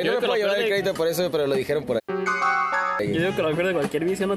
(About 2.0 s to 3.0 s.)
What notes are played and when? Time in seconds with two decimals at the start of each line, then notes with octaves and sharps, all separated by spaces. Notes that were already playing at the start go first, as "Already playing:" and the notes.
2.08 F#3 G4
2.26 C6 D6 D#6 F#6 C7 C#7
2.41 F#5 G5 C#6 E6
2.72 C#5 A5 A#5 D6 D#6 G#6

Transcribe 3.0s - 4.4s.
ahí. digo que lo peor de cualquier vicio, ¿no?